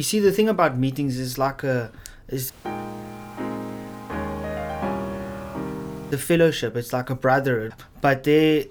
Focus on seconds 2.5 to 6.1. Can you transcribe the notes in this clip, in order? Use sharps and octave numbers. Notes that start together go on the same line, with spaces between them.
A#2 G#3 D#4 G5
A#2 G#3 C4 D#4
D#2 D#3 G#3 C#4
D#5
F5
G5
C2 A#2 G3 C#4 G#5
C3 D#3 G3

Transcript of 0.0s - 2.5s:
see, the thing about meetings is like a it's